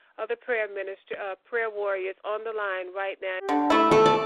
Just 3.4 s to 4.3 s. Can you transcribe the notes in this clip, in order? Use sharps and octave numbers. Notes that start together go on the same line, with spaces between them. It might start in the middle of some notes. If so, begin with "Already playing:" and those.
Already playing: G4
D3
A3 E4
A3 A4
D5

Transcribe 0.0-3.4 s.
other prayer minister, uh, prayer warriors on the line right now.